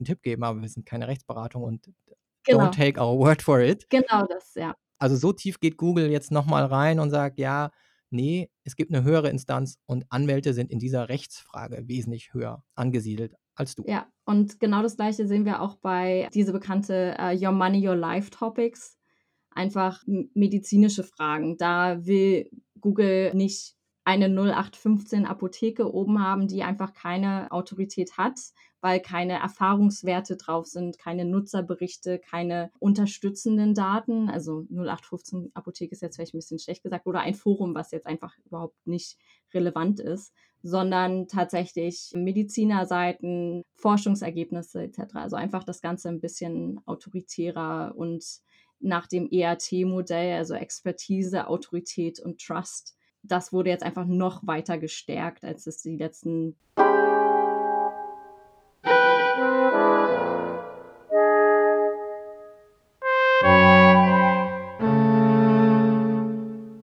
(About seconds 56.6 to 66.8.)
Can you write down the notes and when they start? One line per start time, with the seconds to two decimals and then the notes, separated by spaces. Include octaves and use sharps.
56.77 G#3 C#4 G4 B5
58.85 B4 G5
59.37 C4 B4
59.71 G#3 D4 E4
60.08 F2 A#2
61.10 D4 G#4 D#5
63.04 C5
63.44 F#2 C#5 G5 B5
64.07 C5
64.80 C#3 A3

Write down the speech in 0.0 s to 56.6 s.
einen Tipp geben, aber wir sind keine Rechtsberatung und Genau. Don't take our word for it. Genau das, ja. Also so tief geht Google jetzt nochmal rein und sagt, ja, nee, es gibt eine höhere Instanz und Anwälte sind in dieser Rechtsfrage wesentlich höher angesiedelt als du. Ja, und genau das gleiche sehen wir auch bei diese bekannte uh, Your Money, Your Life Topics. Einfach medizinische Fragen. Da will Google nicht eine 0815 Apotheke oben haben, die einfach keine Autorität hat, weil keine Erfahrungswerte drauf sind, keine Nutzerberichte, keine unterstützenden Daten. Also 0815 Apotheke ist jetzt vielleicht ein bisschen schlecht gesagt oder ein Forum, was jetzt einfach überhaupt nicht relevant ist, sondern tatsächlich Medizinerseiten, Forschungsergebnisse etc. Also einfach das Ganze ein bisschen autoritärer und nach dem ERT-Modell, also Expertise, Autorität und Trust das wurde jetzt einfach noch weiter gestärkt, als es die letzten